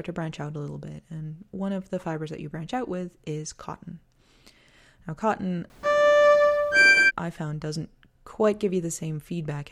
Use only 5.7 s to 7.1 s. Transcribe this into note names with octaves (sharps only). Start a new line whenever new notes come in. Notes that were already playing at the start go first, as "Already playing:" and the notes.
D5
G6 D7